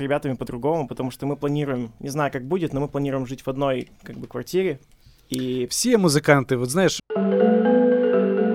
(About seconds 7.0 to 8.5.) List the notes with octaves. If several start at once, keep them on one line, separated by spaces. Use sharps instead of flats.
A4
G3 G4
B4
A3 A4
B3 B4
B4
A4
G3 G4
A3 A4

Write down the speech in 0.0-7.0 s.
ребятами по-другому, потому что мы планируем, не знаю, как будет, но мы планируем жить в одной как бы квартире. И Все музыканты, вот знаешь,